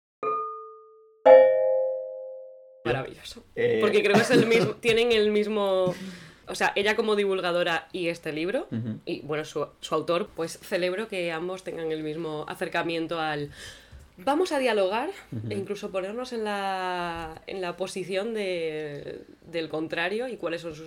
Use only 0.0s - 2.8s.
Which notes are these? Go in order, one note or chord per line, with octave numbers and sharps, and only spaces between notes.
A4
C5 D#5 E5 G#5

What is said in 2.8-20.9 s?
maravilloso. Eh, Porque creo que es el mismo, tienen el mismo... O sea, ella como divulgadora y este libro, y bueno, su, su autor, pues celebro que ambos tengan el mismo acercamiento al Vamos a dialogar e incluso ponernos en la, en la posición de- del contrario y cuáles son sus